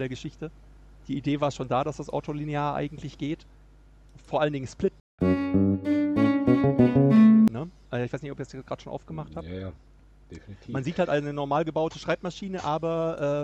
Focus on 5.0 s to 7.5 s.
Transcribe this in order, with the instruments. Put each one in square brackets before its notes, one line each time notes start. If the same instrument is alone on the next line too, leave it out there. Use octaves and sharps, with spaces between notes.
[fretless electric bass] F#2 [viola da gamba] C#4
[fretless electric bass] G2
[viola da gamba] D4
[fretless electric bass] A2 [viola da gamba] C#4
[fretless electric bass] B2 [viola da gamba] C#4
[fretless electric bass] C#3
[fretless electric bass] B2 [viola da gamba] B3
[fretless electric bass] C#3
[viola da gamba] A3